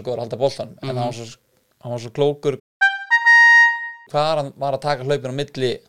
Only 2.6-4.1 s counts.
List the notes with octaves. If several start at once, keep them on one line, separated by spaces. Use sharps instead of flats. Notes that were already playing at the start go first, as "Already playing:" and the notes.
G5
A#5
A#5